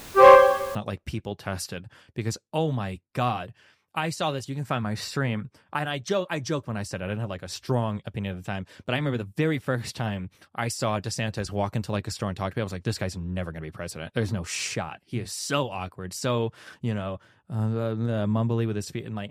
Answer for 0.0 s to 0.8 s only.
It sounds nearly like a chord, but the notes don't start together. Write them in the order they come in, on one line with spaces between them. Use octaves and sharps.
G4 C5 C#5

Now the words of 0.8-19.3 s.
not like people tested. Because oh my god, I saw this. You can find my stream, and I joke. I joked when I said it. I didn't have like a strong opinion at the time, but I remember the very first time I saw DeSantis walk into like a store and talk to me. I was like, this guy's never going to be president. There's no shot. He is so awkward, so you know, uh, uh, mumbly with his feet, and like